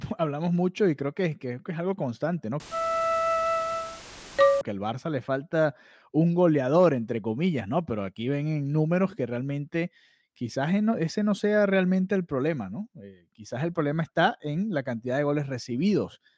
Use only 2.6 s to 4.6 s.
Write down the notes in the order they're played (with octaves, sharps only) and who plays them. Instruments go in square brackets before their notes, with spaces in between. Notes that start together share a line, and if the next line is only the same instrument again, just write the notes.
[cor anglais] E5
[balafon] C#5 D6